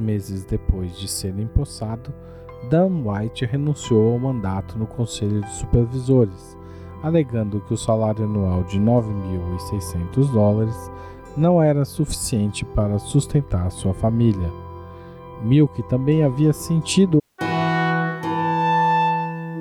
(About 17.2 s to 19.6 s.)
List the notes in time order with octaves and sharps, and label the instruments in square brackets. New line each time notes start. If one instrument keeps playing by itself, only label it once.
[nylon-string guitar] E3 [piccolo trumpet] F#4
[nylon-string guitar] E3 [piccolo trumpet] A5